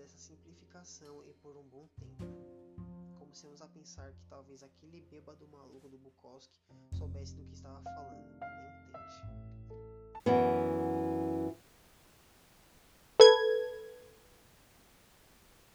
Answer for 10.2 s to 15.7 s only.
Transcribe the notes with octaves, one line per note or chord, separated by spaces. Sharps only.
F#2 E3 B3
A4 B4 G#6